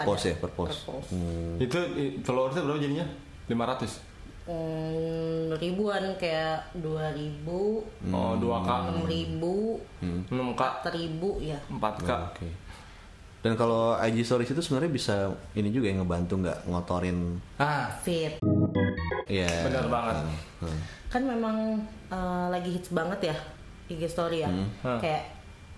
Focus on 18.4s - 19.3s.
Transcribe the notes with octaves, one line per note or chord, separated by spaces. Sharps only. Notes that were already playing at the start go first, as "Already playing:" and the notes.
G2 B2 D#3 E3 G#3 D#4
G2 F#3 B3 D4 B4 G#5
E2 A#5 C#6
F#4 G#4 B4 C5 G#5